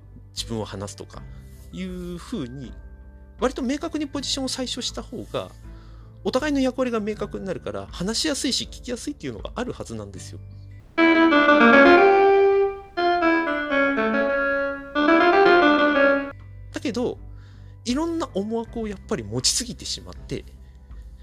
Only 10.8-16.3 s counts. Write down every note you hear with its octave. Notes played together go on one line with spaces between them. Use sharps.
E4
E4
D4
D4
A#3
C#4
F4
G4
F4
E4
D4
C#4
A3
C#4
C#4
D4
E4
F4
G4
F4
D4
D4
C#4